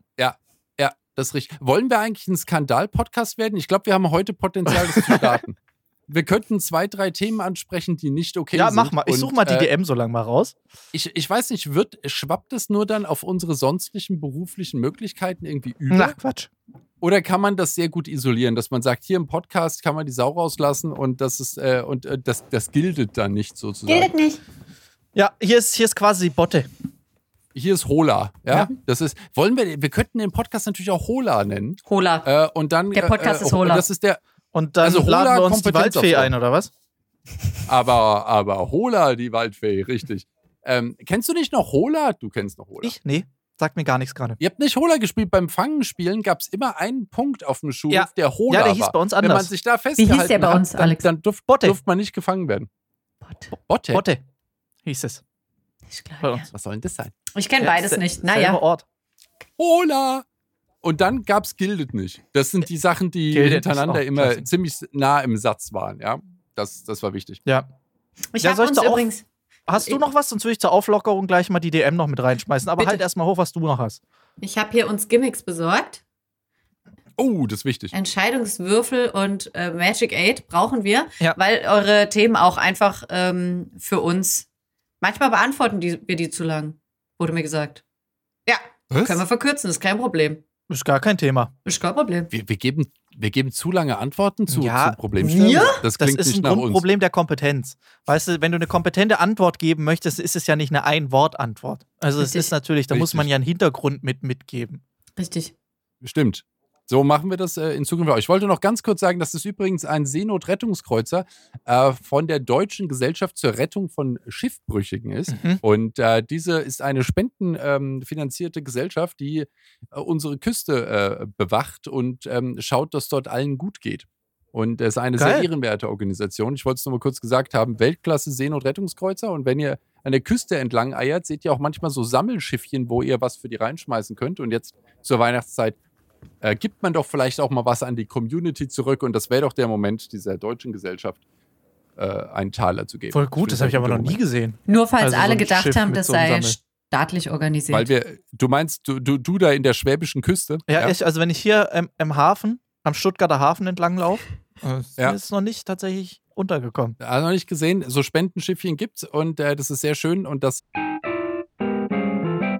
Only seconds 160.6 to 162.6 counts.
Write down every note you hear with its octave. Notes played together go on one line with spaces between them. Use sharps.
D#4 G5 G#5
E4 F4 D5 E5
G#3 B3 G4 A#4
G3 G#3 C#4 G#4 C5 F5
E3 F4 A4
G3 B3 C5 E5 G5